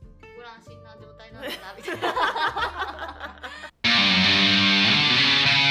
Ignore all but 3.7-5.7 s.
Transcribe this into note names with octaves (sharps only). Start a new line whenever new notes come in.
A#2
G2
F#2
G2
D3
B2
C#3
C#3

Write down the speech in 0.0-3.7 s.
ご乱心な状態なんだなみたいな。